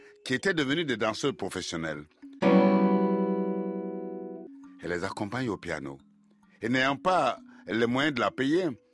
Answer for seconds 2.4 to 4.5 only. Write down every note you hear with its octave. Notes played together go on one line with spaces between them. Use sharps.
F#3 G3 B3 C#4 E4